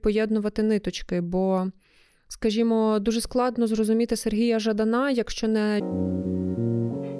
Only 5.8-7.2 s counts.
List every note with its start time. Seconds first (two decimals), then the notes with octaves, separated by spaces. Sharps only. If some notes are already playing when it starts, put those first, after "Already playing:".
Already playing: F#3 C4 D#4 A#4
5.91 F#2
6.25 F#2
6.57 A#2
6.90 C#3 F#3 A#3 C#4 A4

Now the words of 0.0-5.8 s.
поєднувати ниточки. Бо, скажімо, дуже складно зрозуміти Сергія Жадана, якщо не